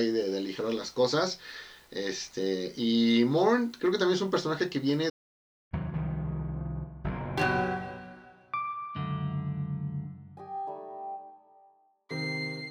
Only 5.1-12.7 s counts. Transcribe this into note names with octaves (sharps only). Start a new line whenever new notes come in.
D#2 C3 F#3
C2 D#3 F3
F#1 B1 A#2
B2 F#3 G4
D6
C#2 F#2 D3
G4 D#5 G#5
G3 A3 D#4
C3 D#3 C7